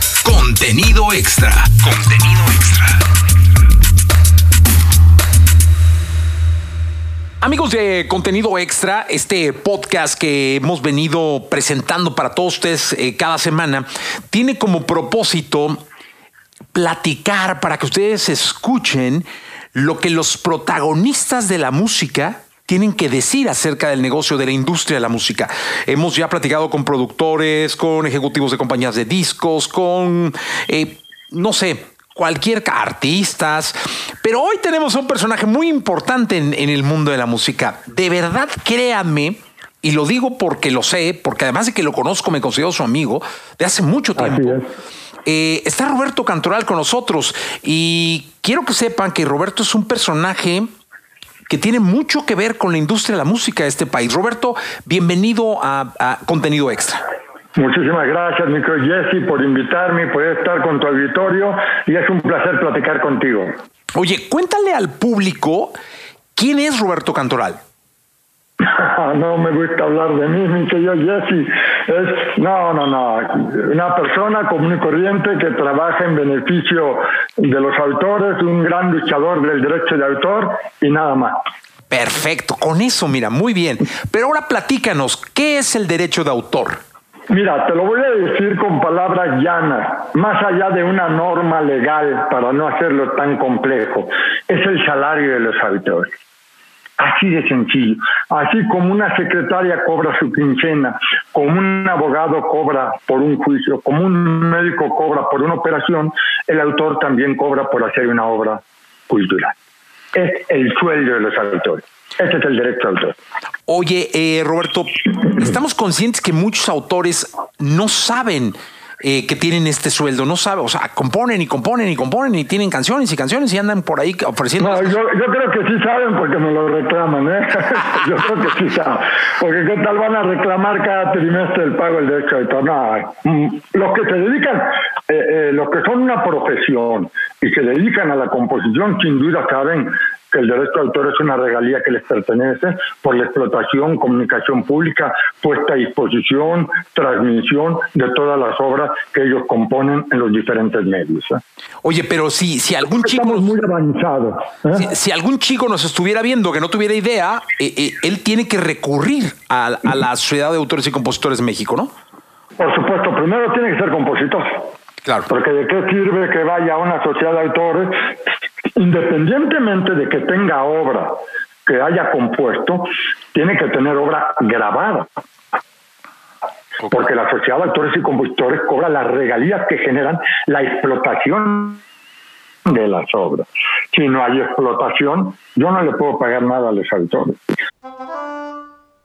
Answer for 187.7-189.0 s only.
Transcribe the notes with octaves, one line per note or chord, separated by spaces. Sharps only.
C4
C4
E4
D4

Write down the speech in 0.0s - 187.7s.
Contenido extra. Contenido extra. Amigos de Contenido Extra, este podcast que hemos venido presentando para todos ustedes eh, cada semana, tiene como propósito platicar para que ustedes escuchen lo que los protagonistas de la música tienen que decir acerca del negocio de la industria de la música. Hemos ya platicado con productores, con ejecutivos de compañías de discos, con, eh, no sé, cualquier artistas, pero hoy tenemos a un personaje muy importante en, el mundo de la música. De verdad, créanme, y lo digo porque lo sé, porque además de que lo conozco, me considero su amigo de hace mucho tiempo. Eh, está Roberto Cantoral con nosotros y quiero que sepan que Roberto es un personaje que tiene mucho que ver con la industria de la música de este país. Roberto, bienvenido a, Contenido Extra. Muchísimas gracias, micro Jesse, por invitarme, por estar con tu auditorio y es un placer platicar contigo. Oye, cuéntale al público quién es Roberto Cantoral. no me gusta hablar de mí, mi querido Jesse. Es, no, no, no. Una persona común y corriente que trabaja en beneficio de los autores, un gran luchador del derecho de autor y nada más. Perfecto, con eso, mira, muy bien. Pero ahora platícanos, ¿qué es el derecho de autor? Mira, te lo voy a decir con palabras llanas, más allá de una norma legal para no hacerlo tan complejo, es el salario de los autores. Así de sencillo. Así como una secretaria cobra su quincena, como un abogado cobra por un juicio, como un médico cobra por una operación, el autor también cobra por hacer una obra cultural. Es el sueldo de los autores. Ese es el derecho de autor. Oye, eh, Roberto, estamos conscientes que muchos autores no saben eh, que tienen este sueldo, no sabe, o sea, componen y componen y componen y tienen canciones y canciones y andan por ahí ofreciendo. No, yo, creo que sí saben porque me lo reclaman, ¿eh? yo creo que sí saben, porque qué tal van a reclamar cada trimestre el pago del derecho de autor. No, mm, los que se dedican, eh, eh, los que son una profesión y se dedican a la composición, sin duda saben que el derecho de autor es una regalía que les pertenece por la explotación, comunicación pública, puesta a disposición, transmisión de todas las obras que ellos componen en los diferentes medios. ¿eh? Oye, pero si, si algún chico... Estamos muy avanzados. ¿eh? Si, algún chico nos estuviera viendo que no tuviera idea, eh, él tiene que recurrir a, a la Sociedad de Autores y Compositores de México, ¿no? Por supuesto, primero tiene que ser compositor. Claro. Porque de qué sirve que vaya a una sociedad de autores independientemente de que tenga obra que haya compuesto, tiene que tener obra grabada. Porque la sociedad de autores y compositores cobra las regalías que generan la explotación de las obras. Si no hay explotación, yo no le puedo pagar nada a los autores.